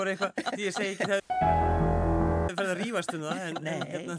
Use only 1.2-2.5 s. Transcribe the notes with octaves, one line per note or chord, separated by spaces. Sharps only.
F#5
E1 E5 G#5
E1
E1
E3
E1